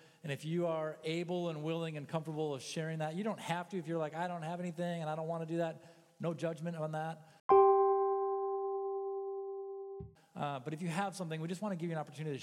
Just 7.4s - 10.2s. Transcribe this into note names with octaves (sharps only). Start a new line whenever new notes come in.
G4 G5 C6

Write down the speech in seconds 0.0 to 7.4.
And if you are able and willing and comfortable of sharing that, you don't have to. If you're like, I don't have anything and I don't want to do that, no judgment on that.